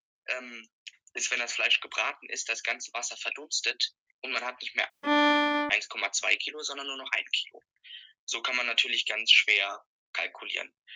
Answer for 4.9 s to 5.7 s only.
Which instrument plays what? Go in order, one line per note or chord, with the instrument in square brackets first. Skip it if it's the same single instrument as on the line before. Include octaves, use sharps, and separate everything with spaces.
[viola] D4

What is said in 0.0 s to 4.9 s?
ähm, ist, wenn das Fleisch gebraten ist, das ganze Wasser verdunstet und man hat nicht mehr